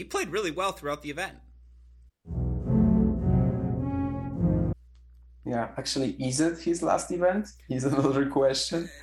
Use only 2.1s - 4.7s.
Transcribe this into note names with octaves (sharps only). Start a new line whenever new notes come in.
B1 E2
F1 B1 E2 C3 F#3 A3
F1 A#1 F2 C3 F#3 G#3
F1 C#4
F1 A#1 F2 G#2 D#3 F3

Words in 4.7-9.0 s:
Yeah, actually, is it his last event? Is another question.